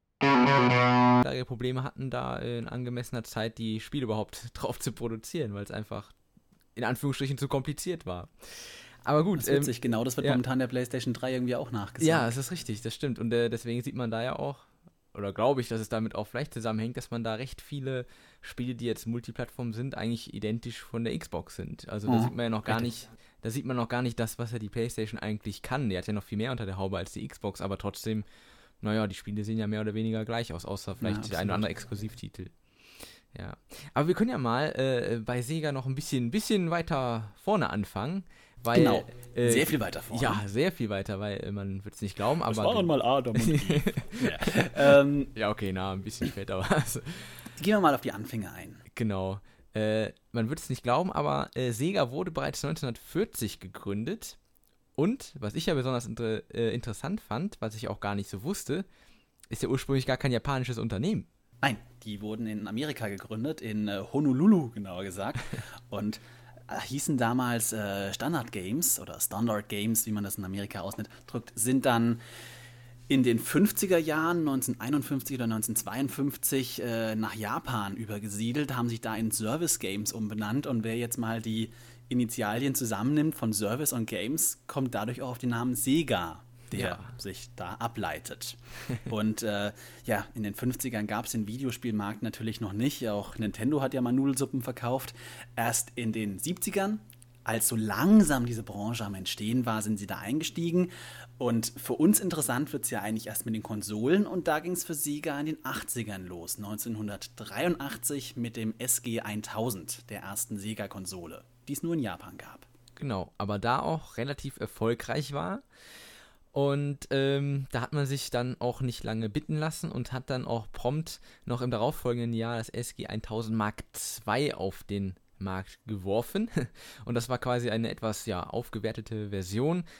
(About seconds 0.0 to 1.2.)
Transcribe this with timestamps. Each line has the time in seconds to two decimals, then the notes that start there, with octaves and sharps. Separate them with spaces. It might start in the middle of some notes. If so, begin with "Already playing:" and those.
0.22 C#3
0.34 B2
0.46 C#3
0.58 B2
0.70 B2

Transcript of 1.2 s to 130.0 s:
da ihre Probleme hatten, da in angemessener Zeit die Spiele überhaupt drauf zu produzieren, weil es einfach in Anführungsstrichen zu kompliziert war. Aber gut. Das ist witzig, ähm, genau, das wird ja. momentan der PlayStation 3 irgendwie auch nachgesagt. Ja, das ist richtig, das stimmt. Und äh, deswegen sieht man da ja auch, oder glaube ich, dass es damit auch vielleicht zusammenhängt, dass man da recht viele Spiele, die jetzt Multiplattform sind, eigentlich identisch von der Xbox sind. Also da oh, sieht man ja noch gar nicht, da sieht man noch gar nicht das, was ja die PlayStation eigentlich kann. Die hat ja noch viel mehr unter der Haube als die Xbox, aber trotzdem, naja, die Spiele sehen ja mehr oder weniger gleich aus, außer vielleicht ja, der ein oder andere Exklusivtitel. Ja. Aber wir können ja mal äh, bei Sega noch ein bisschen, bisschen weiter vorne anfangen. Weil, genau, äh, sehr viel weiter vorne. Ja, sehr viel weiter, weil äh, man wird es nicht glauben, aber... Das waren mal Adam und Eve. ja. Ähm, ja, okay, na, ein bisschen später war es. Gehen wir mal auf die Anfänge ein. Genau. Äh, man wird es nicht glauben, aber äh, Sega wurde bereits 1940 gegründet. Und, was ich ja besonders inter äh, interessant fand, was ich auch gar nicht so wusste, ist ja ursprünglich gar kein japanisches Unternehmen. Nein, die wurden in Amerika gegründet, in äh, Honolulu genauer gesagt. Und äh, hießen damals äh, Standard Games oder Standard Games, wie man das in Amerika ausdrückt, sind dann in den 50er Jahren, 1951 oder 1952, äh, nach Japan übergesiedelt, haben sich da in Service Games umbenannt und wer jetzt mal die Initialien zusammennimmt von Service und Games, kommt dadurch auch auf den Namen Sega der ja. sich da ableitet. Und äh, ja, in den 50ern gab es den Videospielmarkt natürlich noch nicht. Auch Nintendo hat ja mal Nudelsuppen verkauft. Erst in den 70ern als so langsam diese Branche am Entstehen war, sind sie da eingestiegen. Und für uns interessant wird es ja eigentlich erst mit den Konsolen und da ging es für Sega in den 80ern los, 1983 mit dem SG 1000, der ersten Sega-Konsole, die es nur in Japan gab. Genau, aber da auch relativ erfolgreich war. Und ähm, da hat man sich dann auch nicht lange bitten lassen und hat dann auch prompt noch im darauffolgenden Jahr das SG 1000 Mark II auf den Markt geworfen. Und das war quasi eine etwas ja aufgewertete Version